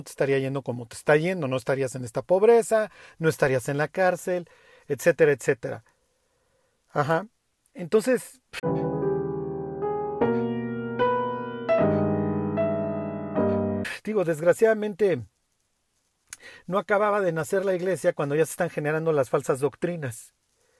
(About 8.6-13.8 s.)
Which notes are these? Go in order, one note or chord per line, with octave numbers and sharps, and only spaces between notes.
D#2 C#3 E3 G3 B4
B4
G#4
G4
G#4
B2 A#3 A#4
B4
E5
G2 D#3 G#3 D#5
E5
G2 G3 A#3 D#5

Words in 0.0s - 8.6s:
te estaría yendo como te está yendo, no estarías en esta pobreza, no estarías en la cárcel, etcétera, etcétera. Ajá. Entonces,